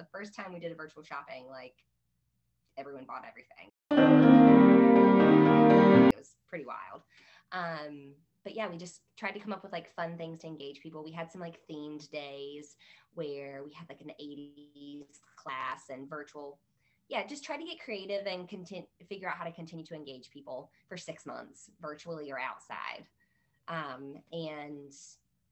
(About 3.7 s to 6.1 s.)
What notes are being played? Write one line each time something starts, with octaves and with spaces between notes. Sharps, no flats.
D4
D#3 C4
A#3
G3
A#3
G3
D#3
A#3
G3
C3